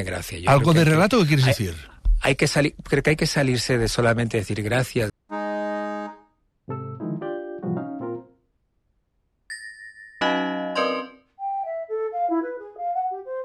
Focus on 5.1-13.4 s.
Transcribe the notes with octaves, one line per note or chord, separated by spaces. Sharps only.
G#3 D#4
G#2 C3 A4 E6
D3 D#3 F3 G#3 D#4 E4
D4 F4 G4 D5 G6
A2 C3 E3 F3 G3 F#4
C#4 D#4 F5
A#2 C4 F4 A#4
A6 A#6
F#3 C#4 D#4 F#4 D#5 F5
C4 A#4 B4 D5 D#5 C6
G5
E5
A4
F5
E4
B4
G#4
F5
F#5
G4
C5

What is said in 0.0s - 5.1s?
gracia. Yo ¿Algo de relato que, qué quieres hay, decir? Hay que salir, creo que hay que salirse de solamente decir gracias,